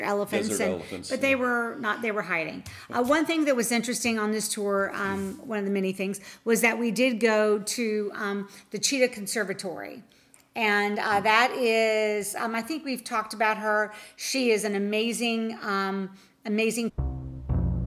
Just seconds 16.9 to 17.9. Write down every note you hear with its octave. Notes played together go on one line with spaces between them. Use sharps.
C2
B1 F2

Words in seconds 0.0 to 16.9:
elephants, Desert and, elephants, but they were not. They were hiding. Uh, one thing that was interesting on this tour, um, one of the many things, was that we did go to um, the Cheetah Conservatory. And uh, that is, um, I think we've talked about her. She is an amazing, um, amazing